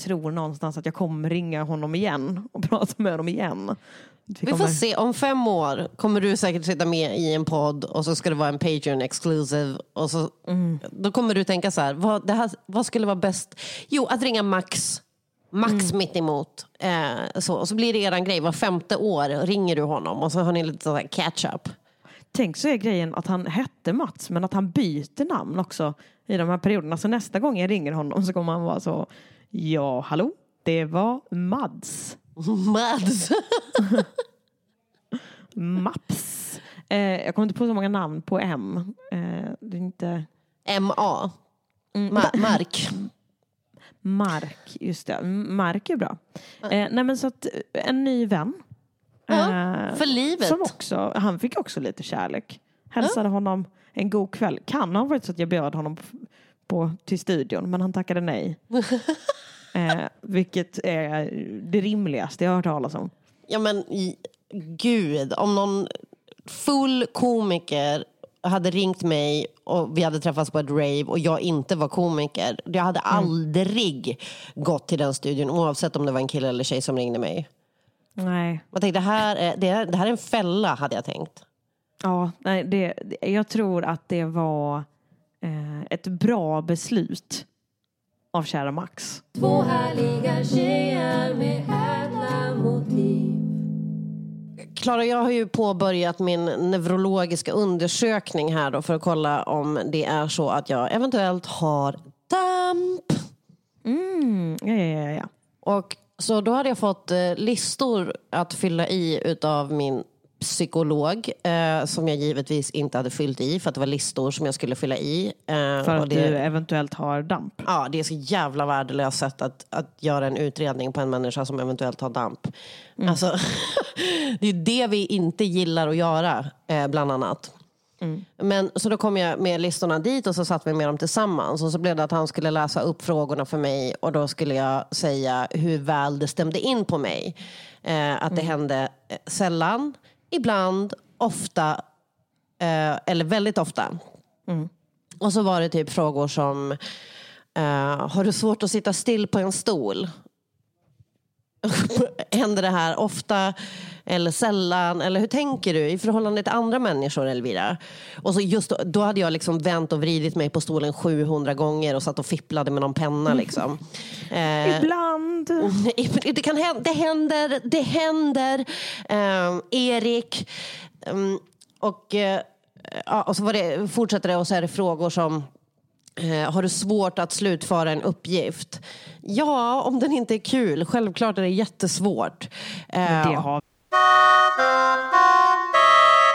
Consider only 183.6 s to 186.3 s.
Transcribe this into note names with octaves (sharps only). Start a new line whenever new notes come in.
F#4 D#5
C4 C5 F5
F4 F#4
C#5 D#5 E5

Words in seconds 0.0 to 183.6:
tror någonstans att jag kommer ringa honom igen och prata med honom igen. Vi Vi får kommer- se, om fem år kommer du säkert sitta med i en podd och så ska det vara en Patreon exclusive. Och så, Då kommer du tänka så här, vad, här, vad skulle vara bäst? Jo, att ringa Max. Max mitt emot. Eh, så, och så blir det eran grej, var femte år ringer du honom och så har ni lite sån här catch up. Tänk så är grejen att han hette Mats men att han byter namn också i de här perioderna. Så nästa gång jag ringer honom så kommer han vara så Ja, hallå, det var Mads. Mads. Maps. Eh, jag kommer inte på så många namn på M. Eh, det är inte MA. Ma- Mark. Mark, just det. Mark är bra. Eh, nej men så att eh, en ny vän. Ja, Eh, för livet. Som också, han fick också lite kärlek. Hälsade honom en god kväll. Kan ha varit så att jag bjöd honom på, på, till studion men han tackade nej. eh, vilket är det rimligaste jag har hört talas om. Ja men gud, om någon full komiker hade ringt mig och vi hade träffats på ett rave och jag inte var komiker. Jag hade aldrig gått till den studion oavsett om det var en kille eller tjej som ringde mig. Nej, Jag tänkte, det här är, det, här, det här är en fälla hade jag tänkt. ja, nej det, det- jag tror att det var eh, ett bra beslut av kära Max. Två härliga tjejer med ädla motiv Klara, jag har ju påbörjat min neurologiska undersökning här då för att kolla om det är så att jag eventuellt har damp. Mm, ja, ja, ja, ja. Och så då hade jag fått eh, listor att fylla i utav min psykolog eh, som jag givetvis inte hade fyllt i för att det var listor som jag skulle fylla i. Eh, För att det, du eventuellt har damp. Ja, det är så jävla värdelöst sätt att, att göra en utredning på en människa som eventuellt har damp. Alltså, det är det vi inte gillar att göra, eh, bland annat. Men, så då kom jag med listorna dit och så satt vi med dem tillsammans. Och så blev det att han skulle läsa upp frågorna för mig och då skulle jag säga hur väl det stämde in på mig. Eh, att det hände eh, sällan, ibland, ofta eh, eller väldigt ofta. Och så var det typ frågor som eh, Har du svårt att sitta still på en stol? Händer det här ofta eller sällan? Eller hur tänker du i förhållande till andra människor Elvira? Och så just då, då hade jag liksom vänt och vridit mig på stolen 700 gånger och satt och fipplade med någon penna. Liksom. Eh, Ibland. det, kan hända, det händer, det händer. Ehm, Erik. ehm, och, eh, ja, och så var det, fortsätter det och så är det frågor som eh, har du svårt att slutföra en uppgift? Ja, om den inte är kul. Självklart är det jättesvårt. Men Eh, det har